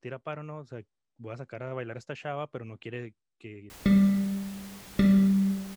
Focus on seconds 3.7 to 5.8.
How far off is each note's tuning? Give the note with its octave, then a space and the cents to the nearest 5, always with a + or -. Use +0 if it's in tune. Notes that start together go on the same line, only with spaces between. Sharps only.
G3 +5
G3 -10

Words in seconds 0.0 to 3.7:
tira paro, ¿no? O sea, voy a sacar a bailar a esta chava, pero no quiere que